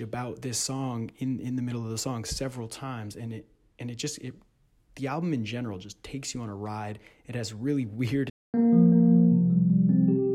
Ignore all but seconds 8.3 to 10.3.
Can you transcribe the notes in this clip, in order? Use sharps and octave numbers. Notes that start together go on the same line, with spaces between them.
A#3
F3
A#3
F3
C3
G3
G3
C4
G4